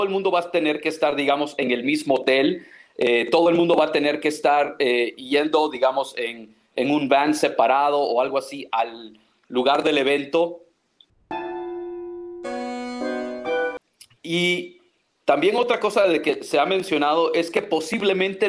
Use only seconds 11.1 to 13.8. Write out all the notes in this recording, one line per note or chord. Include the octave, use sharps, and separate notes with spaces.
E4 F4 F#5 G#5 A5
B3 C#5
D4 F#4 C5 D#5
E4 B4 G5 D6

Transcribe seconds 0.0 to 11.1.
el mundo va a tener que estar, digamos, en el mismo hotel. Eh, todo el mundo va a tener que estar eh, yendo, digamos, en, en un van separado o algo así al lugar del evento.